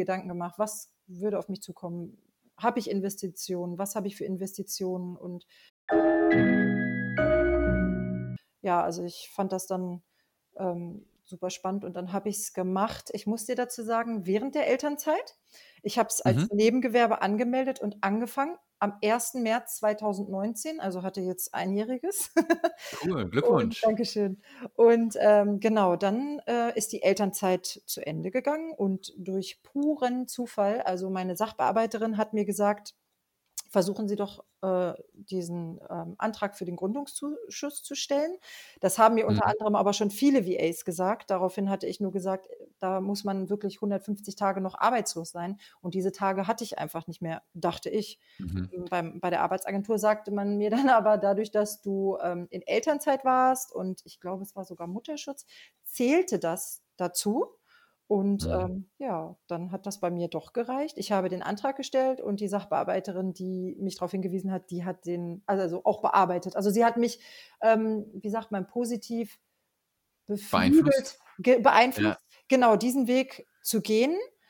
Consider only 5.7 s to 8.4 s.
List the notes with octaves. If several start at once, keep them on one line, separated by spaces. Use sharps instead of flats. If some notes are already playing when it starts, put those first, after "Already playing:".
E4 G#4 D#5 F5 G5 A6
B2 G3 B3 G#6 B6
B1 D4 F4 D#5 F#6 C#7
B2 F#3